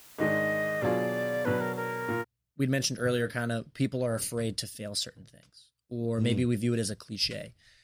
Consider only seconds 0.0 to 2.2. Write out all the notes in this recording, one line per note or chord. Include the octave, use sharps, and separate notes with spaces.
G#2 D#3 G#3 D4 D#5
B2 F#3 D4 F4 G#4 D5
B2 F#3 B3 D4 B4
A#4
A#4
A#2